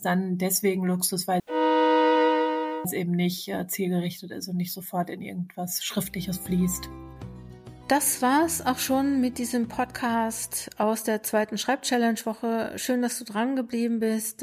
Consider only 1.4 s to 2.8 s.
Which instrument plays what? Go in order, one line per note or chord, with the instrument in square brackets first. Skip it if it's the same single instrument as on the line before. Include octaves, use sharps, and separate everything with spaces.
[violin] D#4 B4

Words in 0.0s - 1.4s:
dann deswegen Luxus, weil